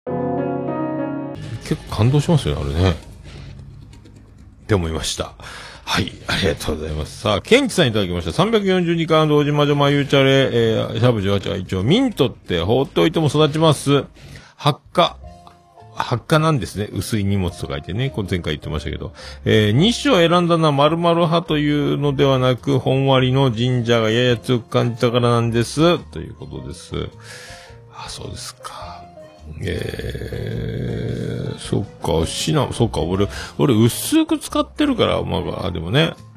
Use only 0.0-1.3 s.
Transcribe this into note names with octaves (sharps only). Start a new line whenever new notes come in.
F#2 C#3 F3 B3
C#4
D#4
C#4